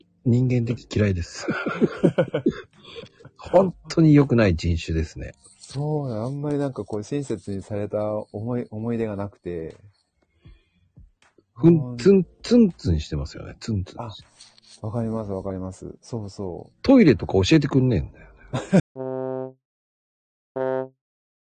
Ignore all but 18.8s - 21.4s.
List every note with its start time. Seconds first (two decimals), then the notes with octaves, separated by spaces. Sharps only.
18.97 C3
20.56 C3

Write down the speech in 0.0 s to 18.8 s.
人間的嫌いです。本当に良くない人種ですね。そう、あんまりなんかこう親切にされた思い、思い出がなくて、ふん、ツン、ツンツンしてますよね。ツンツン。あわかりますわかります。そうそトイレとか教えてくんねえんだよね。